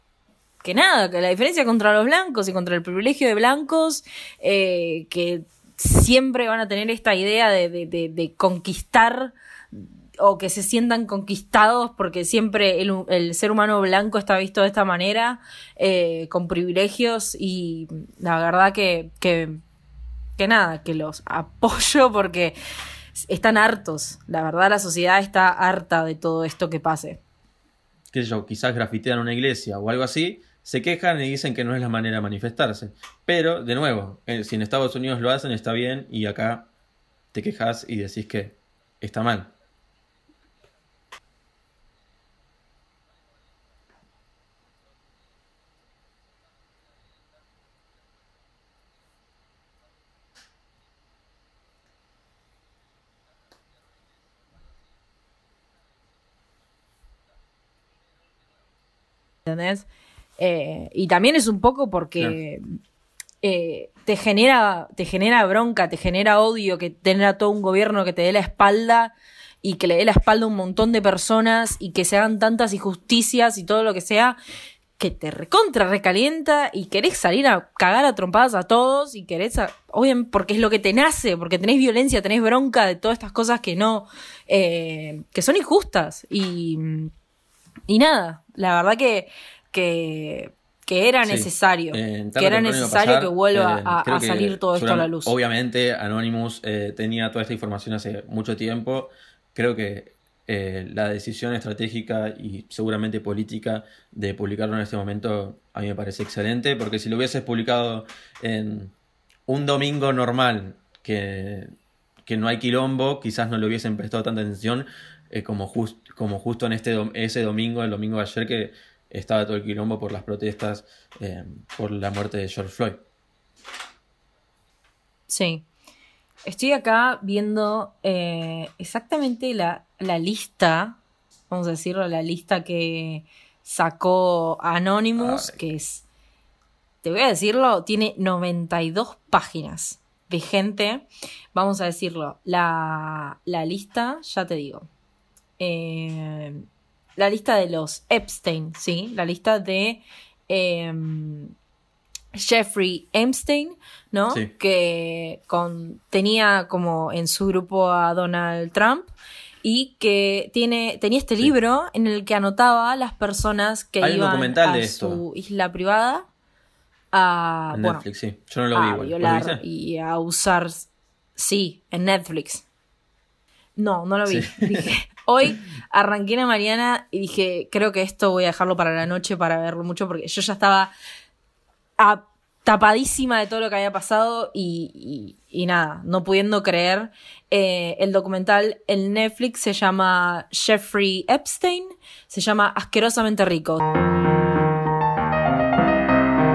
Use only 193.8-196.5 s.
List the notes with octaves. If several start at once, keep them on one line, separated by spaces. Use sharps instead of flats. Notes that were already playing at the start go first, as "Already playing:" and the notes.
Already playing: D#3 A#5
F2
D#3
D#3
D#3 A#5
A5
D#2 G5
D#5
C3 F5
D#5
F5
C2
D#5
C3 D#5
D#3